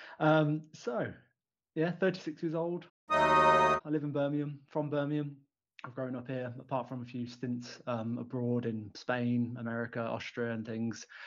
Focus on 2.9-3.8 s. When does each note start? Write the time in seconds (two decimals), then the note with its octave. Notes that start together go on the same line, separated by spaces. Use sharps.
3.10 D#2 F#3 A3 D#4 D#5 D#6